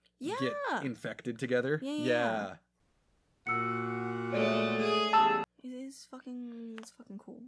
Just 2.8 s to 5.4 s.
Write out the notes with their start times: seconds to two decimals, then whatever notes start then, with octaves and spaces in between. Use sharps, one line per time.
3.47 A#2 F#4 F#5 E6 C#7
4.33 G#3 A3 A4 C#5 D5
4.79 G#4
5.13 E2 C#3 G3 A5 E6